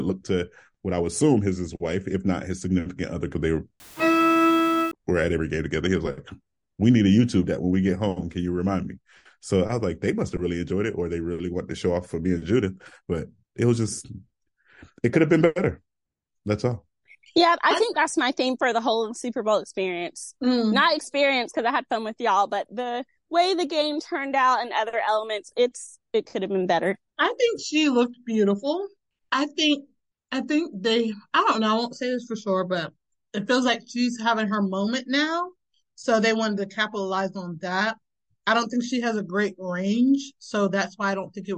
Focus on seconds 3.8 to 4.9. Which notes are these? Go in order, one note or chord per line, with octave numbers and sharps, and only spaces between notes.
E4 E5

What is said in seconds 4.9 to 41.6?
were at every game together. He was like, we need a YouTube that when we get home. Can you remind me? So I was like, they must have really enjoyed it or they really want to show off for me and Judith, but it was just, it could have been better. That's all. Yeah, I think that's my theme for the whole Super Bowl experience. Mm. Not experience because I had fun with y'all, but the way the game turned out and other elements, it's, it could have been better. I think she looked beautiful. I think, I think they, I don't know, I won't say this for sure, but it feels like she's having her moment now so they wanted to capitalize on that. I don't think she has a great range, so that's why I don't think it